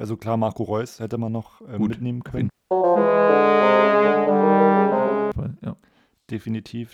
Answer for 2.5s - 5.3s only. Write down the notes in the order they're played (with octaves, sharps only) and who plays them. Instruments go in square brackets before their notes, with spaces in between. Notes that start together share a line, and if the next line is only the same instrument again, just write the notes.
[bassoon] F#3
F3
[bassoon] E3 [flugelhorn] G#3
[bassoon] D3
C3
C#3
D3
[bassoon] D3 [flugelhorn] G3
[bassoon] D#3
D#3
C#3
[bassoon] C3 [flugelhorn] G#3
[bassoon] C#3